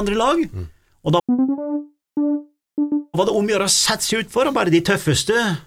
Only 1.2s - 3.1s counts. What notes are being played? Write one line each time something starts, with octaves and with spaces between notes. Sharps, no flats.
B3
C4
C#4
D4
D4
D4
D4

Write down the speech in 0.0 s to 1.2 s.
andre lag. Og da